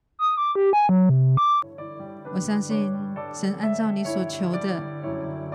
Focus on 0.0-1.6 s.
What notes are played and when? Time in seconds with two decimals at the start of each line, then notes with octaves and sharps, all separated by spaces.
0.19 D#6
0.37 D6
0.55 G4
0.73 G#5
0.89 F#3
1.09 C3
1.37 D6